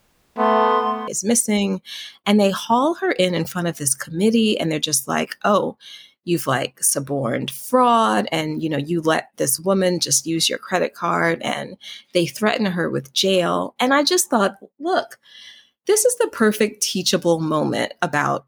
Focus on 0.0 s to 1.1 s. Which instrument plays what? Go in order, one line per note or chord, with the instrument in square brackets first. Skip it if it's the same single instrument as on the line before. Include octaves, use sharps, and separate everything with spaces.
[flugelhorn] A3 [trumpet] B3 [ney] C6